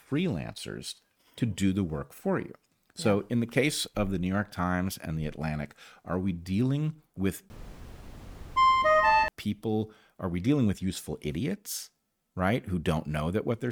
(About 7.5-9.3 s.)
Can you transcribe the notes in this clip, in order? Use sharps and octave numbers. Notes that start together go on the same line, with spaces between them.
C6
D#5
A5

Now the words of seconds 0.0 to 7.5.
freelancers to do the work for you. So, in the case of the New York Times and the Atlantic, are we dealing with